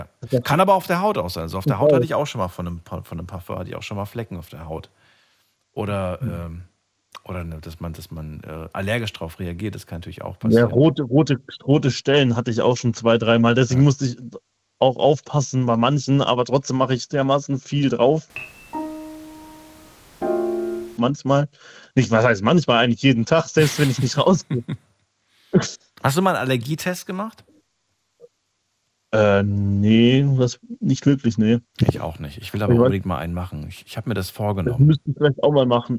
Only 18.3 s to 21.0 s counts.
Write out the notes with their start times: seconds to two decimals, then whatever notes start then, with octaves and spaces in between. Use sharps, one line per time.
18.36 E7
18.73 D#4 A#5
20.21 A3 C#4 F4 F#4 D#5 G5